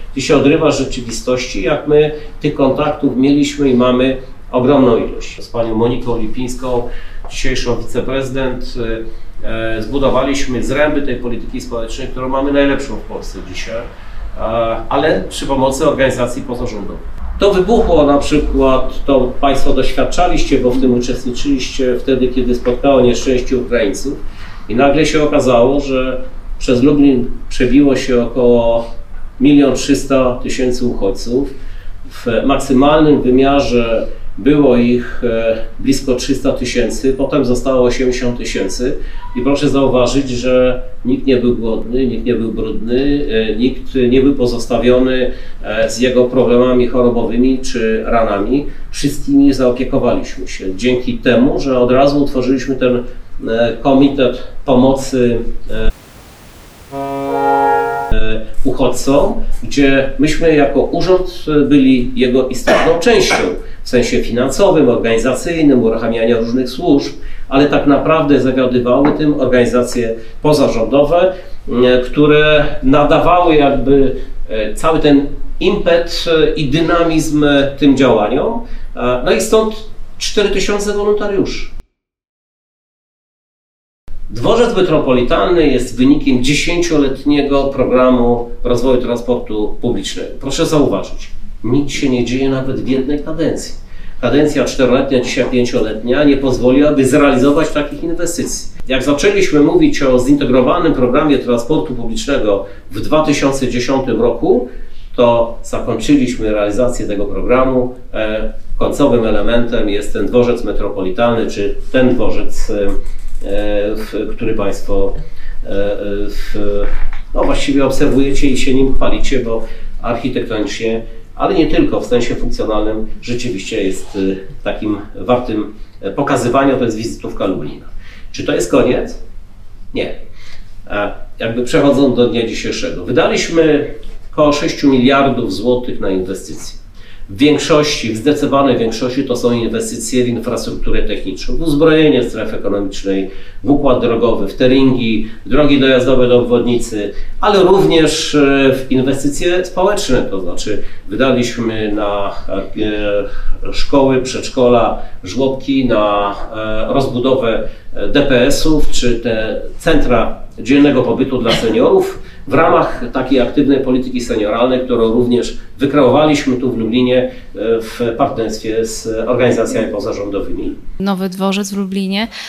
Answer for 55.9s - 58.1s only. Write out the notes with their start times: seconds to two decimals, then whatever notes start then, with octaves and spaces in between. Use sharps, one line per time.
56.92 C#3
57.28 A#4 F5 G#5